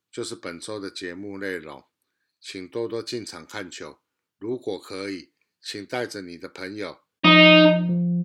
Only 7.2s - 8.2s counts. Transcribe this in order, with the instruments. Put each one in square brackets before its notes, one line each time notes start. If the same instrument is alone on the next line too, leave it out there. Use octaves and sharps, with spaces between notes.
[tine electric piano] F3 [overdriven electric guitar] D#4
[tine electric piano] F3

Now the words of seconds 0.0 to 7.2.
就是本周的节目内容，请多多进场看球，如果可以。请带着你的朋友、